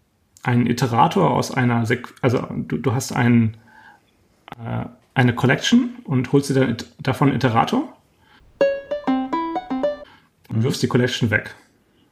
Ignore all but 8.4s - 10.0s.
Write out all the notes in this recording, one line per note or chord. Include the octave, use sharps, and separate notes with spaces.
C#5
D5
C4
E4
F#5
C4
D5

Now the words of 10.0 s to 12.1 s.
und mhm. wirfst die Collection weg.